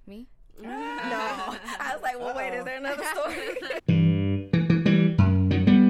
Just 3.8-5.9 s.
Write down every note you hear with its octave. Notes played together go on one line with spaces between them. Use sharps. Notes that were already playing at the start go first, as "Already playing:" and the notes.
G2 E3
E3
E3
E3 G3
F#2
D#3 F#3
G3 B3